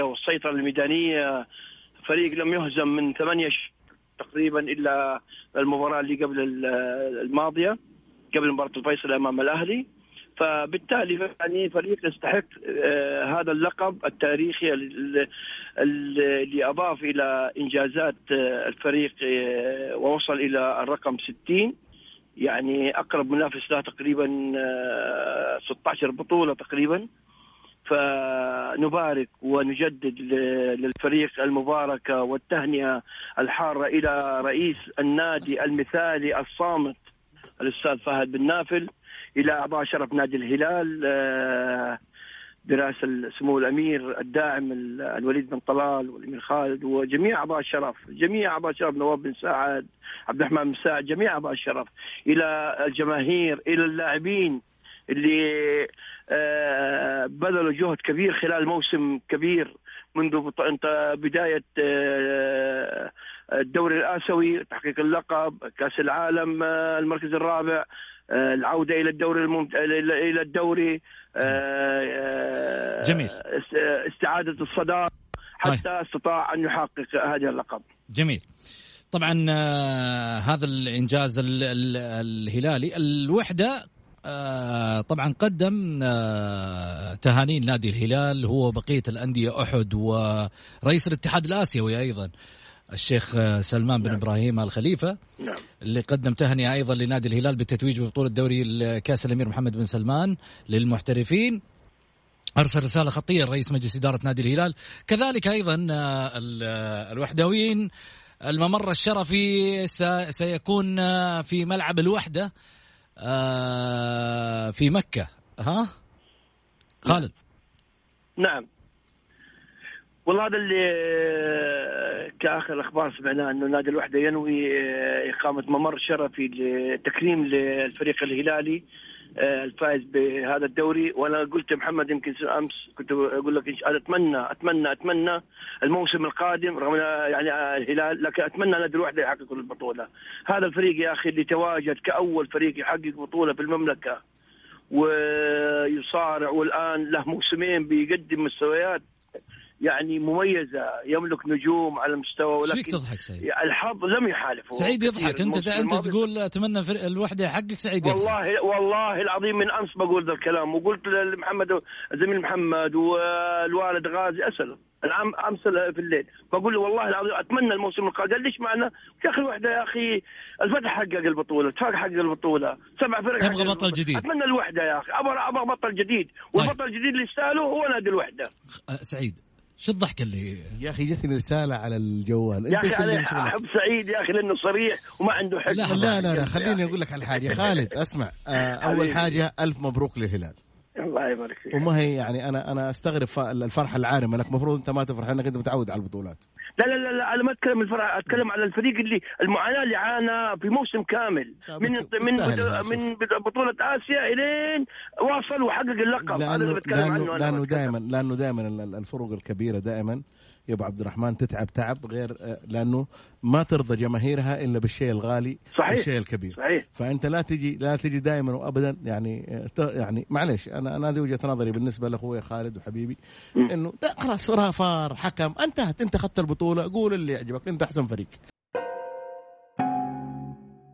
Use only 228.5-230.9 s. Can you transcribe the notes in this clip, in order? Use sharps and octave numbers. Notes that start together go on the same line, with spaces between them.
B4 C5 F5 A#5
C#2 C4 G4 F#5 G#5